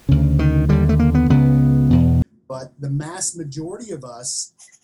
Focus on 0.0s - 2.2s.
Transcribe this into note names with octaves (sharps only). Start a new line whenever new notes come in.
D2 C#3
D#3
D#2 D3 G3
A3
A#3
B3
C#2 C#3 B3
E2 B2